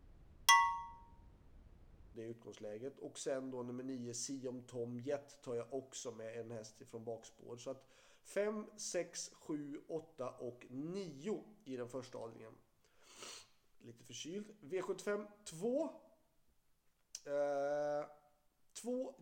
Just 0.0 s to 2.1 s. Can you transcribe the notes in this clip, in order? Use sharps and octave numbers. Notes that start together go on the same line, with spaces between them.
A#5 C#6 B6